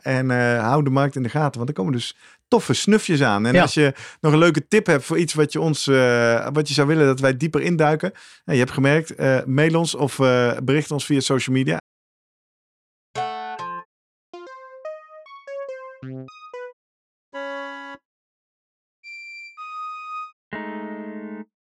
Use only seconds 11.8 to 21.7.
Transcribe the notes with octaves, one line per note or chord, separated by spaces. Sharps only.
A3 F#5
F3
F4
C5
D#5
C#6
C#5
C5
C3
D#6
B4
C#4 C#5 B5
D7
D#6
G#3 A3 D#4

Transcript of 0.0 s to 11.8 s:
En eh, hou de markt in de gaten. Want er komen dus toffe snufjes aan. En Ja. als je nog een leuke tip hebt voor iets wat je ons, wat je zou willen dat wij dieper induiken. Nou, je hebt gemerkt, mail ons of eh, bericht ons via social media.